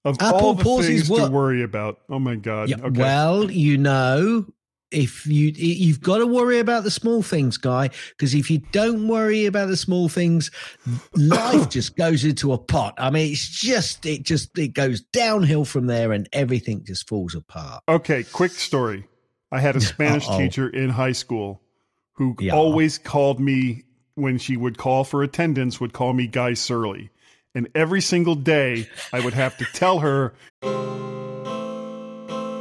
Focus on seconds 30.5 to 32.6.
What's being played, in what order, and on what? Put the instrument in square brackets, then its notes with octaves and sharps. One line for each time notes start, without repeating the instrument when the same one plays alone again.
[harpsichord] C3 D#3 G#3 C4 F4
E3 A3 C4
E3 A3 C4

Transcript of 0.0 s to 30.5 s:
Of Apple all the pauses things to worry about. Oh my God. Yeah, okay. Well, you know, if you you've got to worry about the small things, guy, because if you don't worry about the small things, life just goes into a pot. I mean, it's just it just it goes downhill from there, and everything just falls apart. Okay, quick story. I had a Spanish Uh-oh. teacher in high school who Yeah. always called me when she would call for attendance would call me Guy Surly. And every single day I would have to tell her